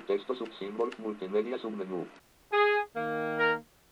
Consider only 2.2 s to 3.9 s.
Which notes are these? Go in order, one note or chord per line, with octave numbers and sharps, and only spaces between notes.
G#4
D#3 A#3
A#4